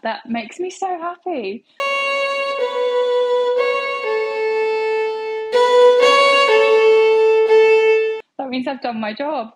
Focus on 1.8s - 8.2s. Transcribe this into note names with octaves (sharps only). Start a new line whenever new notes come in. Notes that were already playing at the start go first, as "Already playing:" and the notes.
Already playing: C#5
B4
C#5
A4
B4
C#5
A4
A4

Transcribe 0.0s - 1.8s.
That makes me so happy